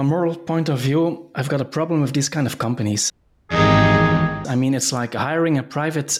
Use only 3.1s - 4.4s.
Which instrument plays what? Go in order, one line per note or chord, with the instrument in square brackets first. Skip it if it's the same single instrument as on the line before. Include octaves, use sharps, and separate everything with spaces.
[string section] G#1 [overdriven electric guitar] E2 D#3 [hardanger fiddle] D#4 G4 [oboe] G#4